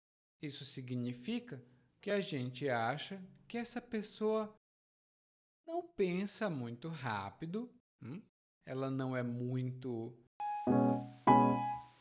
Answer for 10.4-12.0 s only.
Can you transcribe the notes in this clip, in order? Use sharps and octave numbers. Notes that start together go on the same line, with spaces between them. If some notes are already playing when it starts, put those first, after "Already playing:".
Already playing: G#5
B2 G#3 C#4
B2 G#3 C#4 G#5 B5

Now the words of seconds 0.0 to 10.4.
isso significa que a gente acha que essa pessoa não pensa muito rápido, hum? Ela não é muito